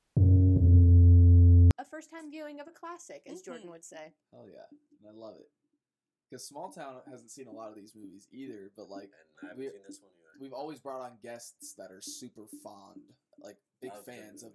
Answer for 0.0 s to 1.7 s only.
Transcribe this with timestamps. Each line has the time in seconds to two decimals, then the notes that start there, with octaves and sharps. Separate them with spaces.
0.17 F#2
0.56 F2